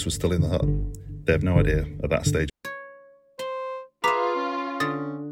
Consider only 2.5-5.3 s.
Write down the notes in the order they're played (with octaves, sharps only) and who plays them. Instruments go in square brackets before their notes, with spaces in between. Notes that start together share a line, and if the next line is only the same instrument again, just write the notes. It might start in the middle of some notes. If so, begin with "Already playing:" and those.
[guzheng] C#5
[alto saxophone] C5 [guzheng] C6
[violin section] F4 [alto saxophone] G#4 [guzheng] B4 E5 [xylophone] A#5 D6 B6
[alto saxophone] C#4
[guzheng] D3 [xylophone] D#6 A6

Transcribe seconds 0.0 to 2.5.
was still in the hut. They have no idea at that stage